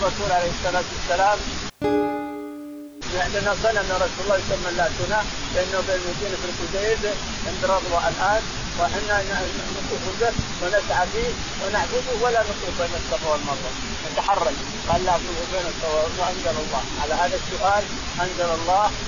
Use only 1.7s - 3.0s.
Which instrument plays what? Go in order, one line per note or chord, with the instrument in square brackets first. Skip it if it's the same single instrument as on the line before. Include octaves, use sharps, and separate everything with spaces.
[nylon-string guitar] D4 G#4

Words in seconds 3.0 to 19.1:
لنا صنم يا رسول الله يسمى اللاتنا لأنه بين المدينة في الحديد عند رضوى الآن. وحنا نطوف به ونسعى فيه ونعبده ولا نطوف بين الصفا والمروة. نتحرج قال لا نطوف بين الصفا وانزل الله. على هذا السؤال أنزل الله.